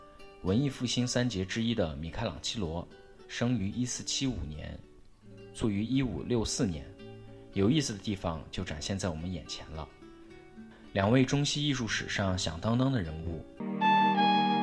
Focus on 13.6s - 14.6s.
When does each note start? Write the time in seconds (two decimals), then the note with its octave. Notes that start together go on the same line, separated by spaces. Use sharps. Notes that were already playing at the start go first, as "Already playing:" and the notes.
Already playing: D#3 G3 A#3
13.81 A5
14.16 G#5